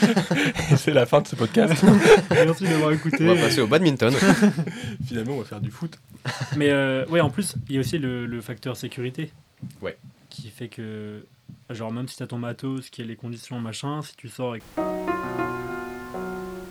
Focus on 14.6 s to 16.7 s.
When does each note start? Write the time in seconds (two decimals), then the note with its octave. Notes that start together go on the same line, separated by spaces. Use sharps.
14.77 F#3 D#4
15.08 F4
15.23 B2
15.39 F4
15.69 B2
16.14 F#3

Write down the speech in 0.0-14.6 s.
C'est la fin de ce podcast. Merci d'avoir écouté. On va passer au badminton. Finalement, on va faire du foot. Mais euh, ouais, en plus, il y a aussi le, le facteur sécurité. Ouais. Qui fait que, genre, même si t'as ton matos, qui a les conditions, machin, si tu sors et